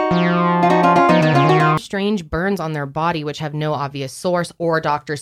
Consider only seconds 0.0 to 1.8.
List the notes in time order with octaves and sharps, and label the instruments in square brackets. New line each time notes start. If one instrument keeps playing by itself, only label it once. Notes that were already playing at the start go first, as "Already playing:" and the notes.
Already playing: [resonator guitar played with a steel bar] D#4 F#4
[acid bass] F3
[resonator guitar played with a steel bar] F4
D#4 F#4
C#4 F4
C#4 F4
[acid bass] F3 [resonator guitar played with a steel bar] B3 D#4
[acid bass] D#3 [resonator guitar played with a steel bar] B3 D#4
[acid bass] C#3 [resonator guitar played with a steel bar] C#4 F4
[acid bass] D#3 [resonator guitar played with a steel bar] F#4
[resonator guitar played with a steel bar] F4